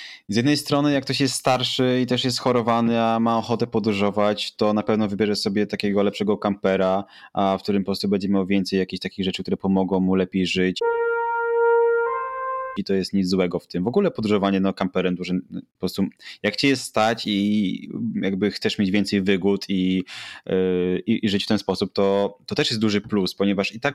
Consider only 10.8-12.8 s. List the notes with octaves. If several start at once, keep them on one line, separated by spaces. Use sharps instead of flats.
A#4
C5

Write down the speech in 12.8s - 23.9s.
i to jest nic złego w tym. W ogóle podróżowanie no, kamperem dużym, po prostu jak cię jest stać i jakby chcesz mieć więcej wygód i, yy, i, żyć w ten sposób, to, to też jest duży plus, ponieważ i tak